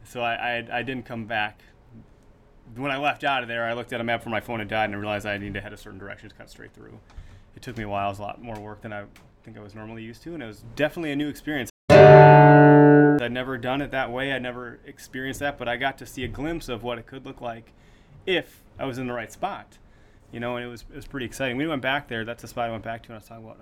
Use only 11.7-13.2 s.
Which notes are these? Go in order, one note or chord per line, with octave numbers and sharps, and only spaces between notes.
D3 D#4 G4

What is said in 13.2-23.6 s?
I'd never done it that way. I'd never experienced that, but I got to see a glimpse of what it could look like if I was in the right spot. You know, and it was it was pretty exciting. We went back there. That's the spot I went back to, and I was talking about.